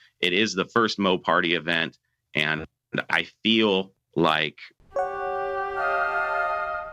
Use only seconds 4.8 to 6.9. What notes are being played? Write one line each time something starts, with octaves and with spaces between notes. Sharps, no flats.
G4 C#5 F#5
D#5 F5 A5 F6